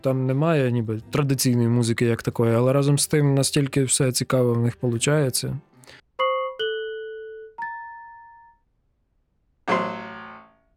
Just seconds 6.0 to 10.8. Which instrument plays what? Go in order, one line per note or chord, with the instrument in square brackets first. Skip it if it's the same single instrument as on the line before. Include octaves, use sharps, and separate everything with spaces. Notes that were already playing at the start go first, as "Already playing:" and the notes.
[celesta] C5 B5 C#6 D#6 C7 F#7
A4 F#6 F#7 G7
A#5 A6
[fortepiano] A1 F#3 C5 C6